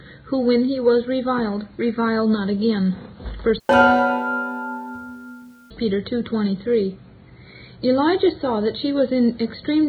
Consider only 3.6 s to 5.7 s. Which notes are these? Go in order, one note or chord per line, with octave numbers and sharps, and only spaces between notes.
G3 B3 B4 C#5 F#5 A5 F6